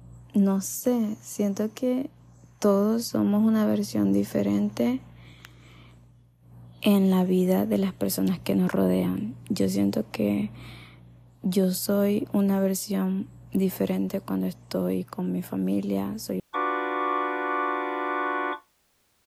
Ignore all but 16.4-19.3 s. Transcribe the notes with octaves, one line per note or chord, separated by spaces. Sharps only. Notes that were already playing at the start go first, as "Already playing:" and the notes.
D4 F4 F#4 B4 C#6 D6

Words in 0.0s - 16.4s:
no sé, siento que todos somos una versión diferente en la vida de las personas que nos rodean. Yo siento que yo soy una versión diferente cuando estoy con mi familia, soy